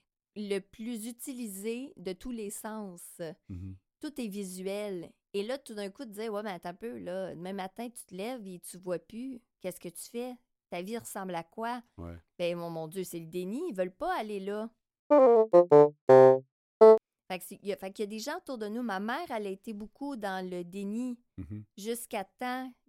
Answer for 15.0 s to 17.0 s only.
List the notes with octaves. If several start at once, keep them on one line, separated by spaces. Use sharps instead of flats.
D4
C4
A#3
A3
F3
D3
C3
A3